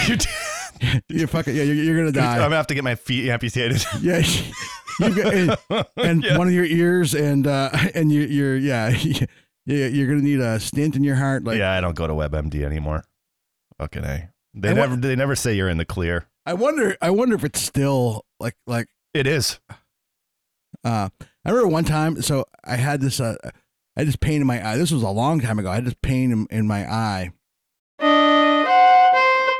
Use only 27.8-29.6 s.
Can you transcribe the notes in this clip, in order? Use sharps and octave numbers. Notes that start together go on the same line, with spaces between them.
D4 D#5
C5 F#5
C5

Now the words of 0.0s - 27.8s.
You did. You're fucking yeah. You're, you're gonna die. I'm gonna have to get my feet amputated. Yeah, got, and, and Yeah. one of your ears, and uh, and you, you're yeah, yeah, you're gonna need a stent in your heart. Like, yeah, I don't go to WebMD anymore. Fucking a. They I never. they never say you're in the clear. I wonder, I wonder if it's still like like. It is. Uh, I remember one time, so I had this, uh, I had this pain in my eye. This was a long time ago. I had this pain in, in my eye,